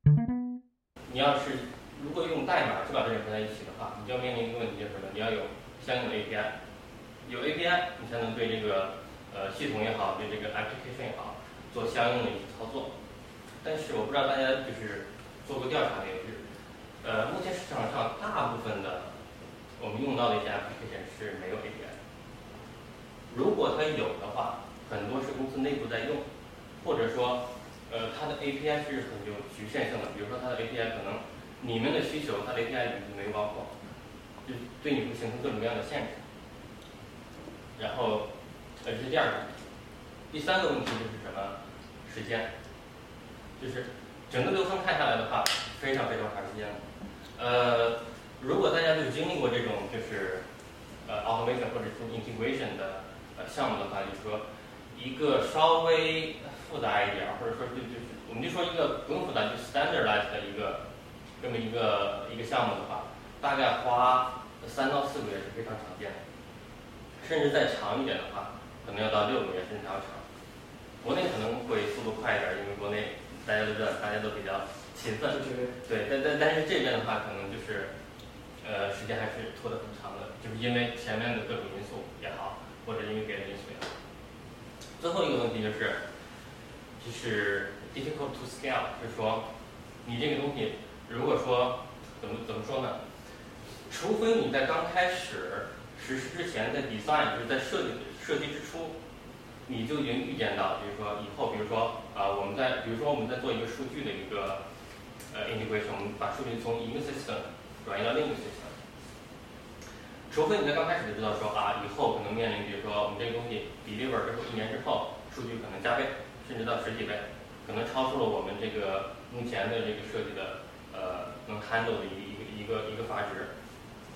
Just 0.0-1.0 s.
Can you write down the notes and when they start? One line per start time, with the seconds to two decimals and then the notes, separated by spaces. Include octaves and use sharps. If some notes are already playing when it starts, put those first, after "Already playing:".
0.06 D3
0.17 A#3
0.28 B3